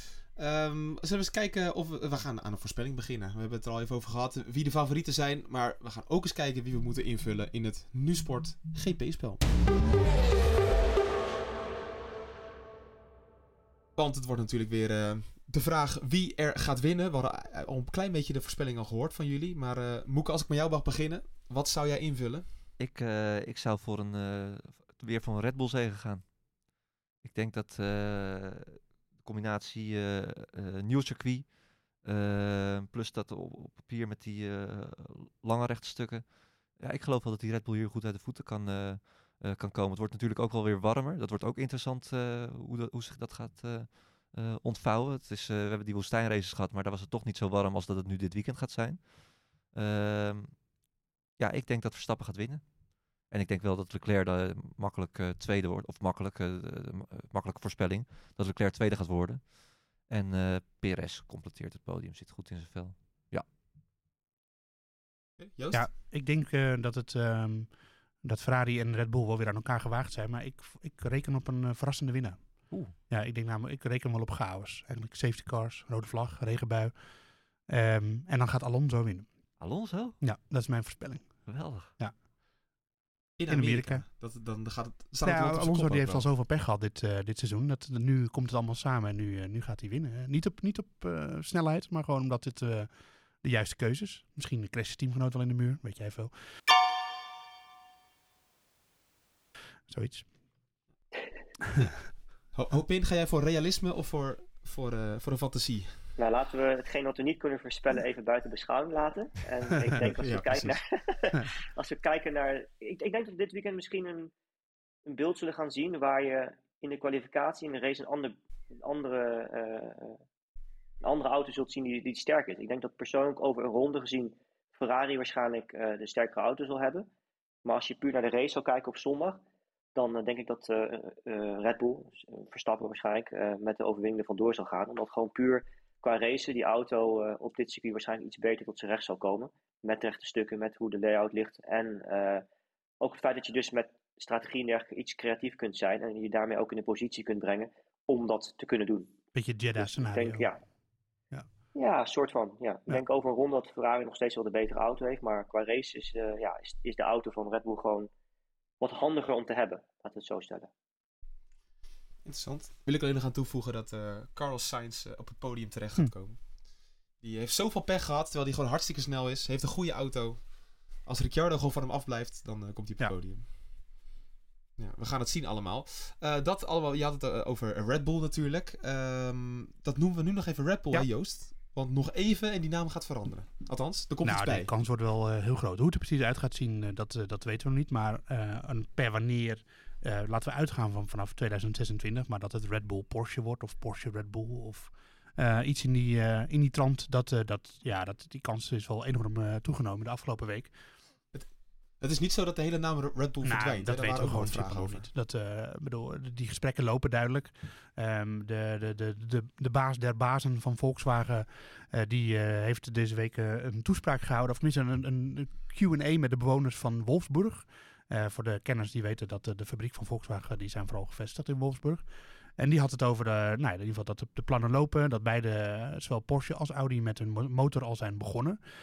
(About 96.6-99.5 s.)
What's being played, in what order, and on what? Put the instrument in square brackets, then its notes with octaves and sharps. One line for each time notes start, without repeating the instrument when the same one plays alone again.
[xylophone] F#5 A#5 C6 D6 A6 D7